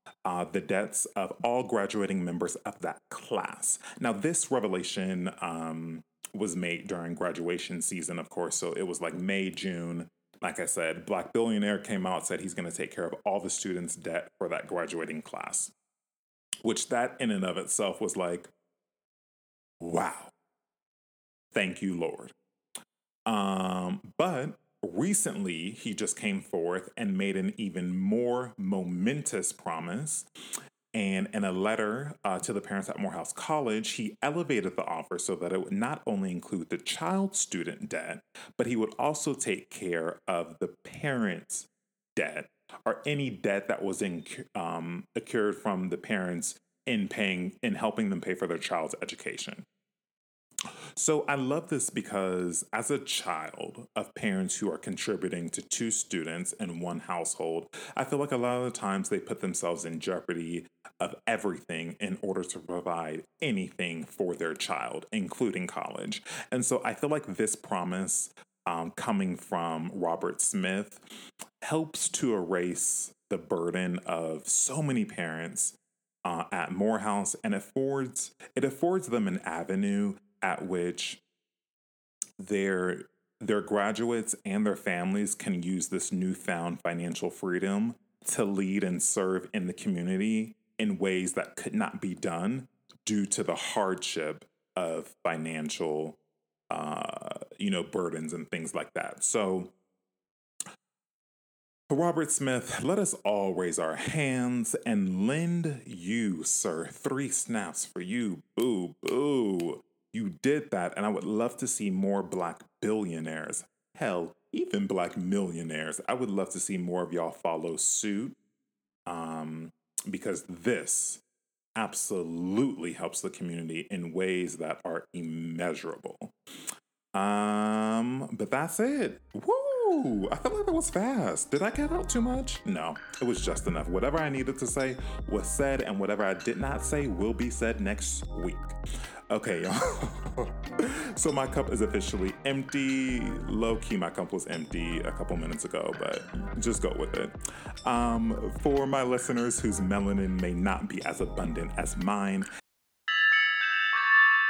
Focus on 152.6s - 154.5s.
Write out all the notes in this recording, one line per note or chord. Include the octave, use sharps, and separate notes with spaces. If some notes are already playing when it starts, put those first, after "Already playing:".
E6 G#6 A6 B6 F7 F#7
E6 C#7 F#7
G6 E7 F7
C#6 D6 G6 A6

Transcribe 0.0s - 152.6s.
uh, the debts of all graduating members of that class. Now, this revelation um, was made during graduation season, of course. So it was like May, June. Like I said, Black Billionaire came out, said he's going to take care of all the students' debt for that graduating class, which that in and of itself was like, wow. Thank you, Lord. Um, but recently he just came forth and made an even more momentous promise. And in a letter uh, to the parents at Morehouse College, he elevated the offer so that it would not only include the child student debt, but he would also take care of the parents' debt or any debt that was in, um, from the parents in paying in helping them pay for their child's education. So I love this because as a child of parents who are contributing to two students in one household, I feel like a lot of the times they put themselves in jeopardy of everything in order to provide anything for their child, including college. And so I feel like this promise um, coming from Robert Smith helps to erase the burden of so many parents uh, at Morehouse and affords it affords them an avenue at which their their graduates and their families can use this newfound financial freedom to lead and serve in the community in ways that could not be done due to the hardship of financial uh, you know burdens and things like that so Robert Smith, let us all raise our hands and lend you, sir, three snaps for you. Boo, boo. You did that, and I would love to see more black billionaires. Hell, even black millionaires. I would love to see more of y'all follow suit. Um, because this absolutely helps the community in ways that are immeasurable. Um, but that's it. Woo! I felt like that was fast. Did I get out too much? No, it was just enough. Whatever I needed to say was said, and whatever I did not say will be said next week. Okay, y'all. So my cup is officially empty. Low key, my cup was empty a couple minutes ago, but just go with it. Um, for my listeners whose melanin may not be as abundant as mine,